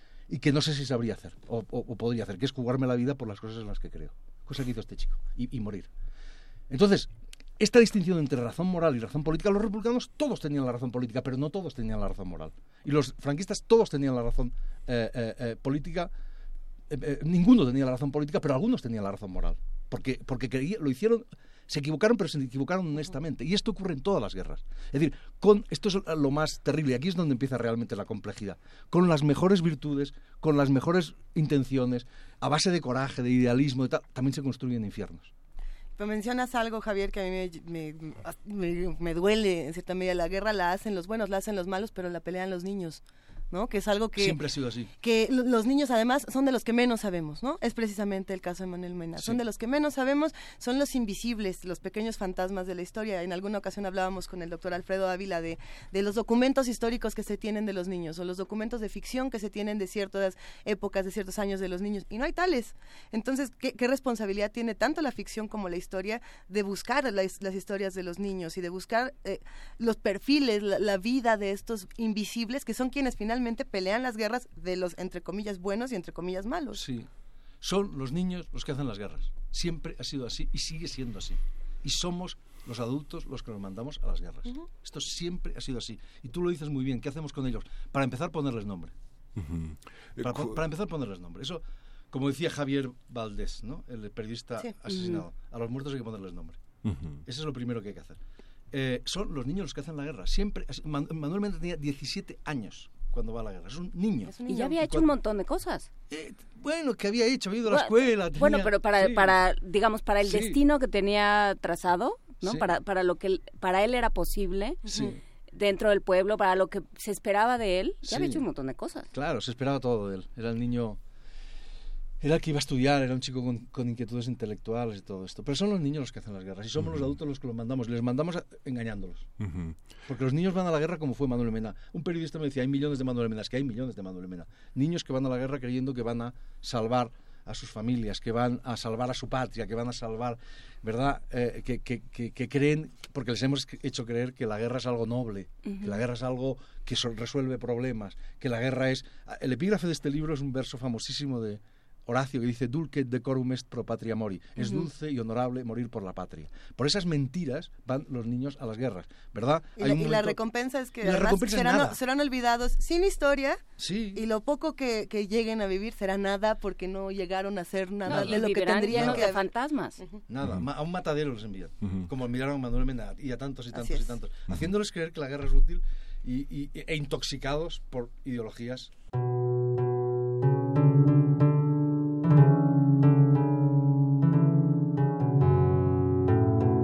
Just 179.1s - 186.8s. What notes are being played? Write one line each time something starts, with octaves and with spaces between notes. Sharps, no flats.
B2
B2
C#3
D3
D3
D3
E3
D3
C#3
D3
C#3
E3
D3
C#3
B2
F#2
A2
B2